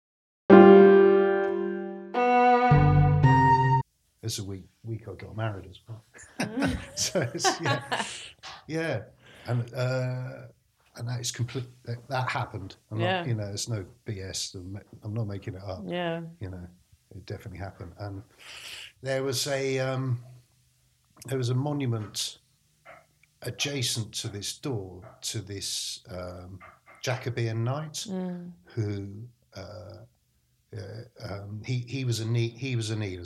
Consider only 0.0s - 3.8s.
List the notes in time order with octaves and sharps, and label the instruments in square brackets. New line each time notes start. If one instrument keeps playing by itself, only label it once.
[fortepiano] G3 F4
[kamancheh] B3
[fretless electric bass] F#1 D3
[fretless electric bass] C3 [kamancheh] A#5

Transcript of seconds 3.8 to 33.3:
It's a week week I got married as well. so it's, yeah, yeah, and uh, and that is complete. That, that happened. I'm Yeah. not, you know, it's no BS. I'm, not making it up. Yeah. You know, it definitely happened. And there was a um, there was a monument adjacent to this door to this um, Jacobean knight who. Uh, uh, um, he he was a he was a kneeler.